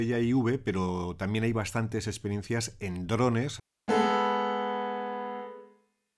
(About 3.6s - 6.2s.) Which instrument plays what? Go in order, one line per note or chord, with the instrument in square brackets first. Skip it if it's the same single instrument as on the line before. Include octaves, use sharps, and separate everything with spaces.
[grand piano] G#3 B3 A4